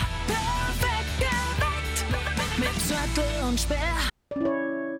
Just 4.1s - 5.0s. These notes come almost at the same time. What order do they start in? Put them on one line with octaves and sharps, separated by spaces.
D5 C#4 E4 C#5